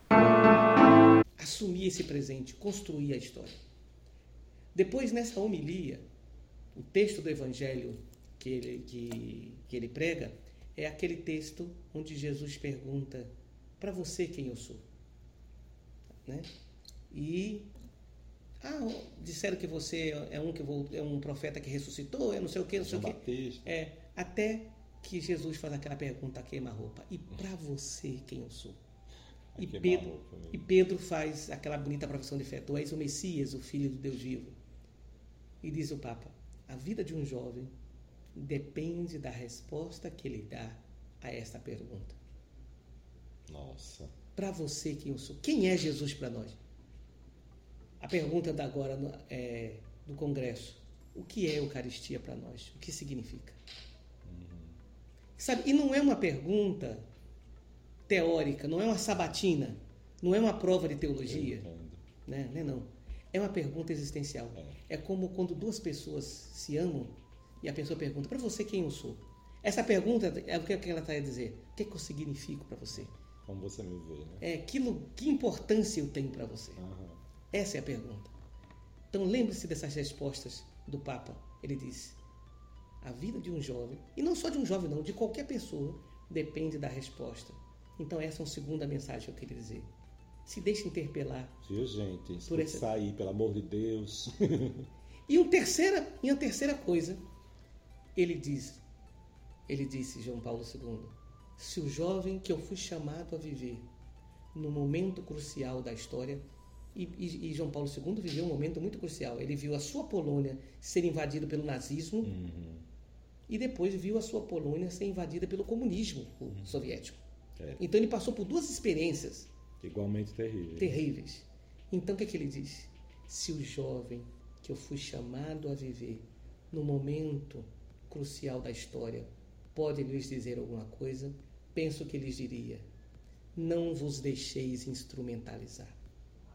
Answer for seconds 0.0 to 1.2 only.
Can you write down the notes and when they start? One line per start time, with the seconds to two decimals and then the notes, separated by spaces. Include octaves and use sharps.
0.11 A#2 A3
0.44 A3
0.76 A2 E3 A3 C4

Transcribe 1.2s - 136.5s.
Assumir esse presente, construir a história. Depois, nessa homilia, o texto do Evangelho que ele, que, que ele prega é aquele texto onde Jesus pergunta: Para você quem eu sou? Né? E ah, disseram que você é um que é um profeta que ressuscitou, é não sei o que, não sei João o que. Batista. É, até que Jesus faz aquela pergunta queima-roupa. E para você quem eu sou? E Pedro, e Pedro faz aquela bonita profissão de fé: Tu és o Messias, o Filho do Deus vivo. E diz o Papa: A vida de um jovem depende da resposta que ele dá a esta pergunta. Nossa. Para você quem eu sou? Quem é Jesus para nós? A pergunta da agora é, do Congresso: o que é Eucaristia para nós? O que significa? Sabe, e não é uma pergunta teórica, não é uma sabatina, não é uma prova de teologia. Né? Não é não. É uma pergunta existencial. É. é como quando duas pessoas se amam e a pessoa pergunta: para você quem eu sou? Essa pergunta é o que ela está a dizer. O que, é que eu significo para você? Como você me vê, né? É, que, que importância eu tenho para você? Uhum. Essa é a pergunta. Então lembre-se dessas respostas do Papa. Ele disse: a vida de um jovem, e não só de um jovem, não, de qualquer pessoa, depende da resposta. Então, essa é uma segunda mensagem que eu queria dizer. Se deixe interpelar. Viu, gente? Por esse... sair, pelo amor de Deus. e, um terceira, e uma terceira coisa, ele diz, ele disse, João Paulo II, se o jovem que eu fui chamado a viver no momento crucial da história, e, e, e João Paulo II viveu um momento muito crucial, ele viu a sua Polônia ser invadida pelo nazismo, uhum e depois viu a sua Polônia ser invadida pelo comunismo uhum. soviético. É. Então ele passou por duas experiências igualmente terríveis. terríveis. Então o que, é que ele disse? Se o jovem que eu fui chamado a viver no momento crucial da história pode lhes dizer alguma coisa, penso que lhes diria: não vos deixeis instrumentalizar.